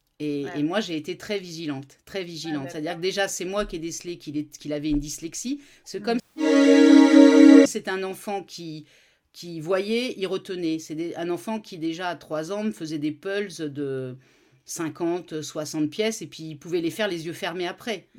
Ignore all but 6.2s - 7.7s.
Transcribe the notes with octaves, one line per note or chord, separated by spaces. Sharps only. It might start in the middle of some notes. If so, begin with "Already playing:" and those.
C#4 D#4 A#4 C#5 B6